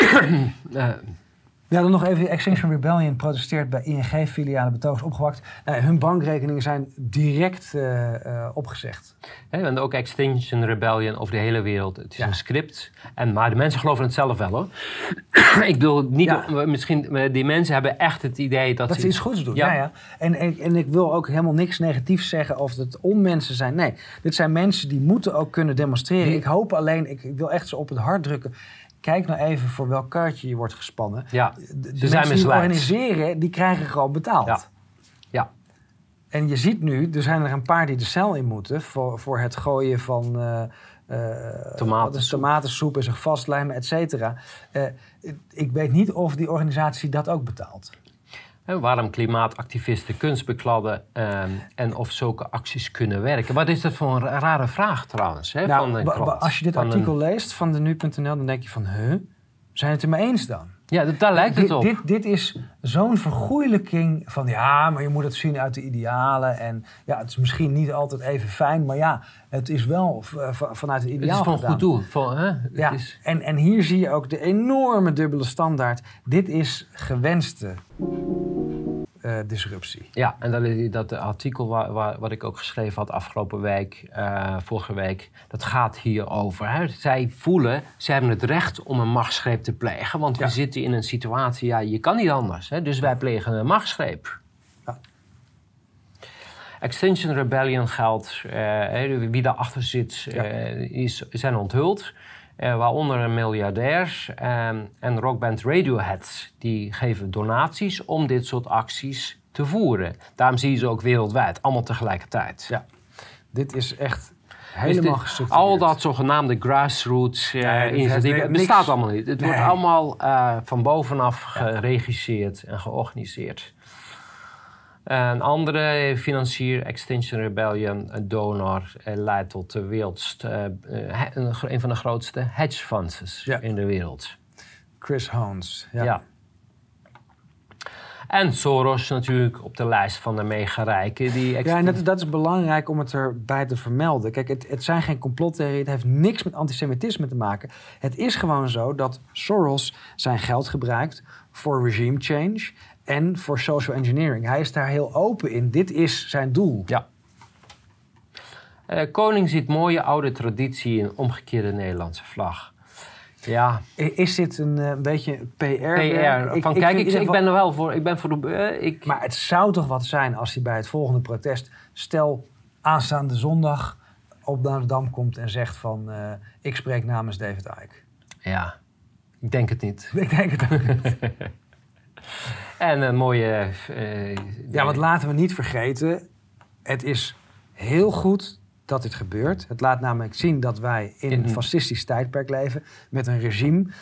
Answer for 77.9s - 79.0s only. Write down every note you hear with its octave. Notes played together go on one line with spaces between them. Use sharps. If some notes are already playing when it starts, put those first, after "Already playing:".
D#3 F#3 C#4 F4
D#3 F#3 C#4 F4
D#3 A#3 D#4 F#4
D#3 A#3 D#4 F#4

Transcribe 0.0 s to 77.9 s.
uh, Ja, dan nog even. Extinction Rebellion protesteert bij ING-filialen betogers opgewakt. Nou, hun bankrekeningen zijn direct uh, uh, opgezegd. en ook Extinction Rebellion over de hele wereld. Het is een script. En, maar de mensen geloven het zelf wel hoor. ik bedoel, niet, ja. misschien, die mensen hebben echt het idee dat, dat ze, iets goeds doen. Ja. ja, En, en, en, ik wil ook helemaal niks negatiefs zeggen of het onmensen zijn. Nee, dit zijn mensen die moeten ook kunnen demonstreren. Ik hoop alleen, ik wil echt zo op het hart drukken kijk nou even voor welk kaartje je wordt gespannen. Ja, de, de mensen die organiseren, die krijgen gewoon betaald. Ja. ja. En je ziet nu, er zijn er een paar die de cel in moeten voor, voor het gooien van uh, uh, tomatensoep. tomatensoep en zich vastlijmen, et cetera. Uh, ik weet niet of die organisatie dat ook betaalt waarom klimaatactivisten kunst bekladden ehm, en of zulke acties kunnen werken. Wat is dat voor een rare vraag trouwens? Hè, nou, van krant, als je dit artikel leest van de nu.nl, dan denk je van, huh, zijn het er mee eens dan? Ja, daar lijkt het op. Dit, dit is zo'n vergoeilijking van ja, maar je moet het zien uit de idealen. En ja, het is misschien niet altijd even fijn, maar ja, het is wel vanuit het ideaal. Het is van goed doel. Van, hè? Ja, is... en, en hier zie je ook de enorme dubbele standaard. Dit is gewenste